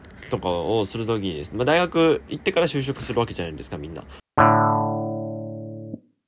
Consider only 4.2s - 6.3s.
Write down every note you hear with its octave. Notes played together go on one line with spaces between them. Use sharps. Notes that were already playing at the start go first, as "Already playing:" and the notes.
A2 D3